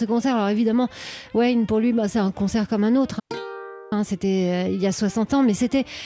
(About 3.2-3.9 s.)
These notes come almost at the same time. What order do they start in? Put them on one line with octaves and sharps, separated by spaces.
A#4 G4 D#5